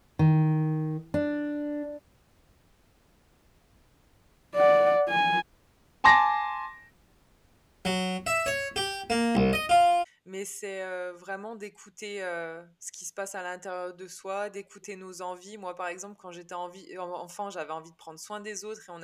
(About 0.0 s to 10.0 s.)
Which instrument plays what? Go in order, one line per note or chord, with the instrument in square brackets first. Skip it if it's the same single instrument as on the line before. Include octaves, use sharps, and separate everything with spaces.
[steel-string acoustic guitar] D#3
D4
[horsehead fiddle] D5 F#5
G#5
[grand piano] G#5 A5 C6 D6 A#6
[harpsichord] F#3
E5
C#5
G4
A#3
C2
D#5
F4